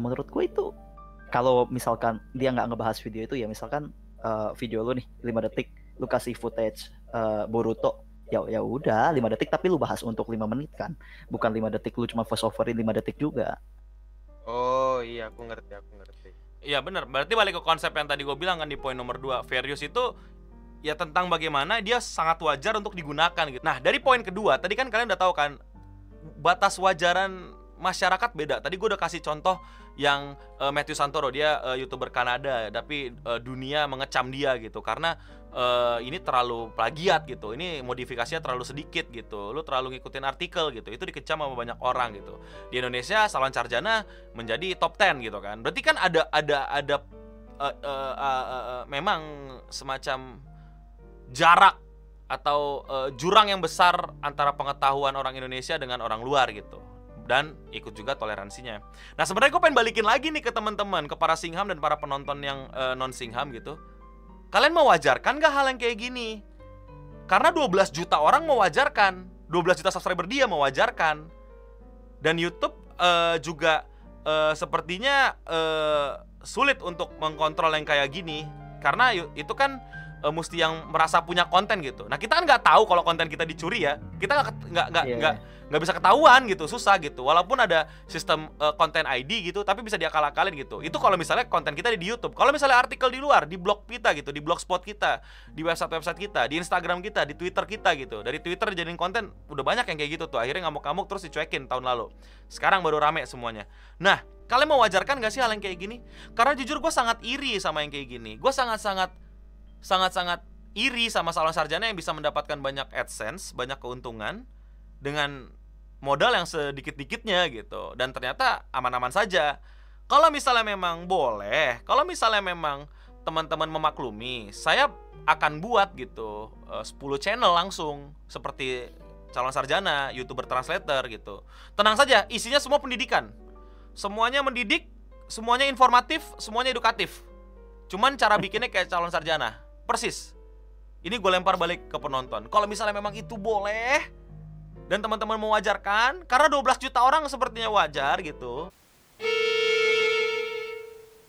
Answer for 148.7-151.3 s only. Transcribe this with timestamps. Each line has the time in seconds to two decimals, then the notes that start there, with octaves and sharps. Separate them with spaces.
149.21 A4 A#4